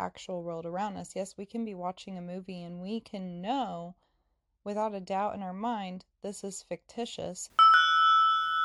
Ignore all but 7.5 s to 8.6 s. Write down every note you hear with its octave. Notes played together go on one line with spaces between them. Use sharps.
E6
F#6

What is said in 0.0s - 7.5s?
actual world around us. Yes, we can be watching a movie and we can know without a doubt in our mind this is fictitious.